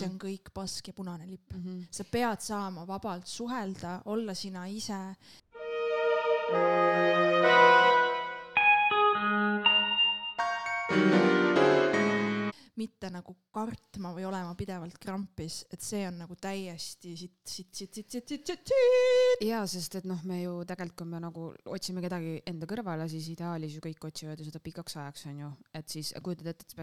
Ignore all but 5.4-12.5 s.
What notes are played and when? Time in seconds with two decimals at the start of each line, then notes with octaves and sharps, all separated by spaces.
5.56 A#4 D#5
6.53 F3 G#4 D#5
7.43 B4 C5 E5 F#5 B5
8.57 G#5
8.91 G#4
9.15 G#3
9.66 A#5
10.39 F5 A#5 C#6 G6
10.66 C#7
10.89 D#3 F#3 G3 A#4
11.12 B3 D4 F4 G4 A#4 D5
11.56 D3 C#4 E4 F#4 G#4 C5
11.93 A2 G#3 D#5 A#6 C#7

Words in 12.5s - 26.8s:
mitte nagu kartma või olema pidevalt krampis, et see on nagu täiesti siit, siit, siit, siit, siit, siit, siit. ja sest et noh, me ju tegelikult, kui me nagu otsime kedagi enda kõrvale, siis ideaalis ju kõik otsivad ju seda pikaks ajaks, onju, et siis kujutad ette, et sa